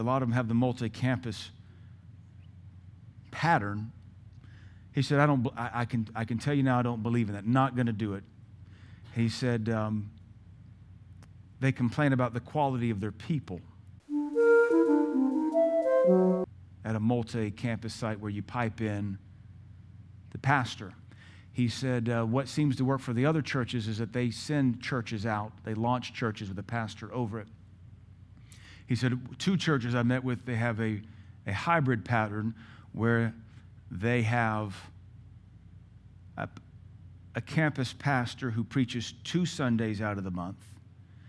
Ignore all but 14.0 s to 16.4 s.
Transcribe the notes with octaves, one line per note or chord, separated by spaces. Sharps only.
D4
A#4
E4
D4
C4
D#4
E5
C5
F#3